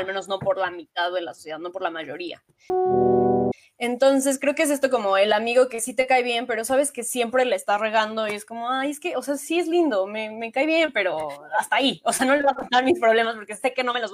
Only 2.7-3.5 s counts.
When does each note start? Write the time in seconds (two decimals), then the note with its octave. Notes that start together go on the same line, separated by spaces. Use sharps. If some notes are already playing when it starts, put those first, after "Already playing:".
Already playing: F#4
2.87 E2 B2 G3